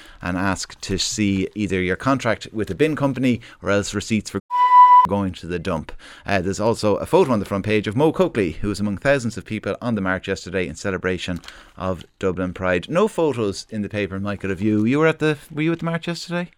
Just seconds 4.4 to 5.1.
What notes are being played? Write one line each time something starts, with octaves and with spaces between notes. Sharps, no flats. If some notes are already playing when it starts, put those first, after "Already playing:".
B5